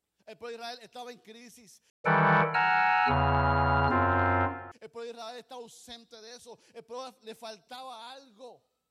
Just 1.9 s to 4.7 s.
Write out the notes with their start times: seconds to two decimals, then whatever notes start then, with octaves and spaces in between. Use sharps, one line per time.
2.05 D#3 E3 G3 A4 F#5 G5
2.54 F#5 G#5 A#5 E6 F6
3.08 E2 C#3 F6
3.90 F#2 C4 F4